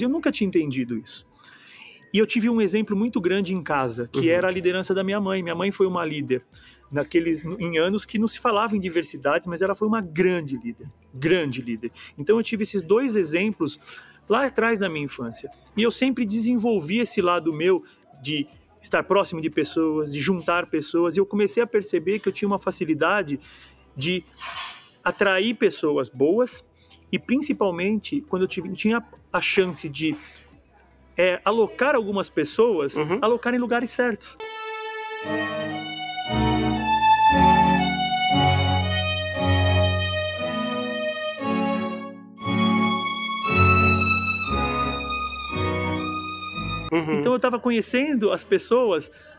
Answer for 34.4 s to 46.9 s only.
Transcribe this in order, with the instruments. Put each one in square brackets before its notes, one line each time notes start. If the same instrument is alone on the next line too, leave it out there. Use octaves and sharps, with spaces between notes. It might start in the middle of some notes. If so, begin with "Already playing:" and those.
Already playing: [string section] A4
G#2 D#3 A3 D#5
F#5
C#2 B2 A3 D#4
A5
D#2 C#3 F#3 C#4
F#5
F#2 C#3 F#3 C#4
D#5
F#2 C#3 F#3 C#4 D#5
A2 E3 B3 D#5
A2 F#3 A3 C#4 C#5
A2 F#3 C#4 C#6
F#2 C#3 F#3 A3 E6
E6
C#2 C#3 G#3 B3 D#6
F#2 D#3 F#3 B3 D#4 C#6
D#6
G#1 G#2 E3